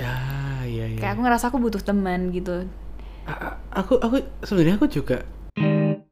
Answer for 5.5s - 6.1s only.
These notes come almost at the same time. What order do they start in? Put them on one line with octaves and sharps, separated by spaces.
G#3 D#3 G3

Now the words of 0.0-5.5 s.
Ya, iya iya. kayak aku ngerasa aku butuh teman gitu aku aku sebenarnya aku juga